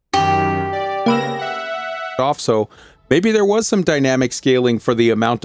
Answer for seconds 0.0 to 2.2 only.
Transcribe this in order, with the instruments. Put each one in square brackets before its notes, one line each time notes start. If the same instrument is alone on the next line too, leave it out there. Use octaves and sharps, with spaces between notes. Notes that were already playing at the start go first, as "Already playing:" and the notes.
[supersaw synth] F#2 D#3 [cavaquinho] G4
[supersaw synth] D5
[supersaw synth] C#3 A#6 [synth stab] A#3 B4 E6
[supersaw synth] E5 F#5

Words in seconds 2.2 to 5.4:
off. So maybe there was some dynamic scaling for the amount